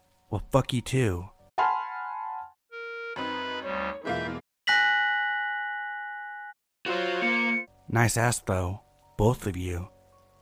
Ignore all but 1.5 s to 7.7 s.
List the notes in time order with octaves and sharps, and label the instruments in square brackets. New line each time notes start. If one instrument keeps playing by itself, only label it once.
[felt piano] F#5 G#5 A5 B5 C6 F6
[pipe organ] A#4
[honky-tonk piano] F#2 C4 D#4 [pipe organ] B4 B5
[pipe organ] D2 G3 [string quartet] C#5
[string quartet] E2 B2 E3 [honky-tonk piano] G#3 A#3 F4 [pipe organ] E5 G6
[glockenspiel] G#5 F#6 A#6 B6 F#7
[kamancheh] F4 C5 [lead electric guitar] F#4 C#5
[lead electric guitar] A#3 [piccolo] C#7